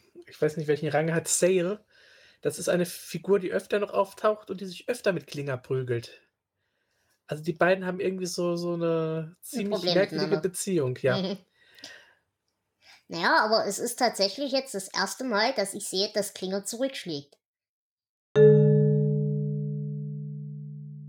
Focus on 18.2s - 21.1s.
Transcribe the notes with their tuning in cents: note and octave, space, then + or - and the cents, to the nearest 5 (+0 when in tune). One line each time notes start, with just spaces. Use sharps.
D3 +0 G#3 +0 A4 -40